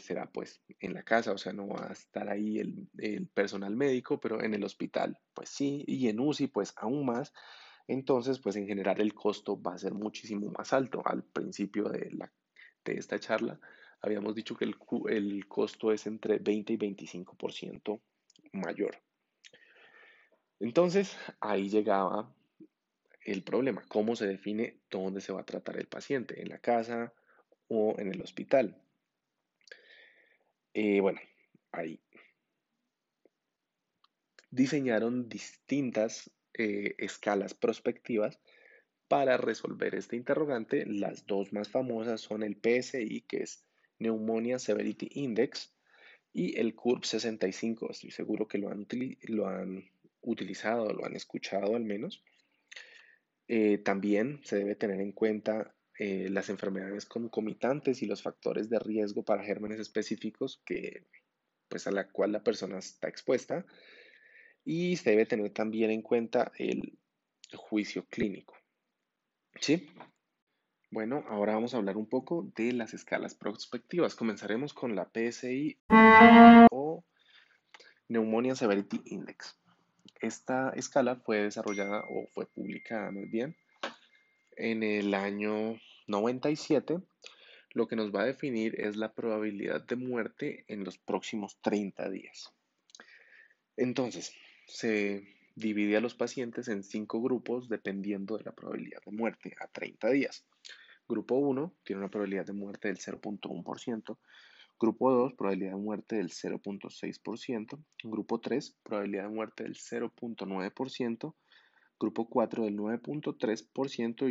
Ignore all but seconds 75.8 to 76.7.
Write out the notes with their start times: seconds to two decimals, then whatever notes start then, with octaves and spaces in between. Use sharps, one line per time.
75.91 A3
76.20 A#3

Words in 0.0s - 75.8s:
será pues en la casa, o sea, no va a estar ahí el, el, personal médico, pero en el hospital, pues sí, y en UCI, pues aún más. Entonces, pues en general el costo va a ser muchísimo más alto. Al principio de, la, de esta charla habíamos dicho que el, el costo es entre 20 y 25% mayor. Entonces, ahí llegaba el problema, cómo se define dónde se va a tratar el paciente, en la casa o en el hospital. Eh, bueno, ahí diseñaron distintas eh, escalas prospectivas para resolver este interrogante. Las dos más famosas son el PSI, que es Pneumonia Severity Index, y el CURB 65. Estoy seguro que lo han, lo han utilizado, lo han escuchado al menos. Eh, también se debe tener en cuenta eh, las enfermedades concomitantes y los factores de riesgo para gérmenes específicos que, pues, a la cual la persona está expuesta. Y se debe tener también en cuenta el juicio clínico. ¿Sí? Bueno, ahora vamos a hablar un poco de las escalas prospectivas. Comenzaremos con la PSI